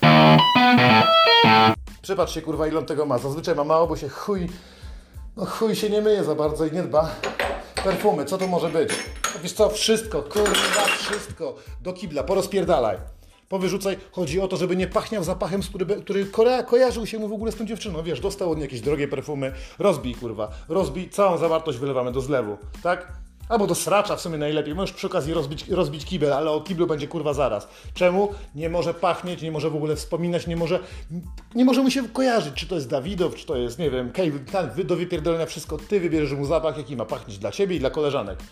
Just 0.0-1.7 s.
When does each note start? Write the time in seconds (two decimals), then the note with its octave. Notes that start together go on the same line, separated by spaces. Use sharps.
0.03 D#2
0.39 B5
0.56 B3
0.78 B2
0.90 A2
1.02 E5
1.27 A#4
1.45 A2